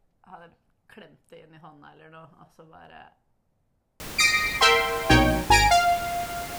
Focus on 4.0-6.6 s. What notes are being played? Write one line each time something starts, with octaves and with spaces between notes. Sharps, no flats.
D#6 A#6 C7 D7
A#4 E5 G5 C6
A#1 B2 D#4 C#5 G5
G#1 G#5 A#5 A#6 D7
F5